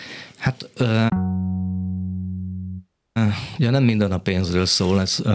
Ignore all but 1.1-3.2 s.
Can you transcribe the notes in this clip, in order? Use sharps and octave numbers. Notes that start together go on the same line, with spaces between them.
F#2 F#3